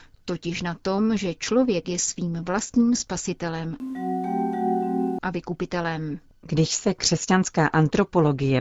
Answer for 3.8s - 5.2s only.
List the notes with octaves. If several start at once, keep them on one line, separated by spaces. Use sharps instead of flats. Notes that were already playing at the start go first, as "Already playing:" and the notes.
Already playing: C4
F#3 F#4 F#5
A3 G4 G5
F#3 F#4 F#5
C4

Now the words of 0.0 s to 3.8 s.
totiž na tom, že člověk je svým vlastním spasitelem